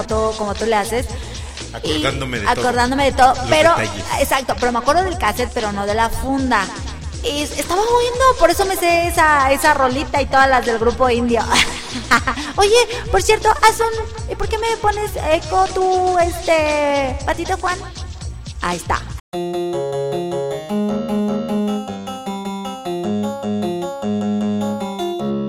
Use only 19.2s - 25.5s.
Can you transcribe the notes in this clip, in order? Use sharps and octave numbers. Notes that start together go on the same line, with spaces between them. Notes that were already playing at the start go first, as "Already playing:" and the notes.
F3
F3
C#3
C#3
F3
C#3
D#3
G#3
D#2
G#3
D#2
G#3
C4
G2
C4
G3
G3
C4
F3
G#2
C#4
G#2
F3
C#4
G#2
G#2
G#2
C#4
G3
F4
C#2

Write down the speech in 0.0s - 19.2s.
tú, como tú le haces. Acordándome de todo. acordándome de todo. Pero, detalles. exacto, pero me acuerdo del cassette, pero no de la funda. Y estaba oyendo, por eso me sé esa, esa rolita y todas las del grupo indio. Oye, por cierto, haz un. ¿y ¿Por qué me pones eco tú, este. Patito Juan? Ahí está,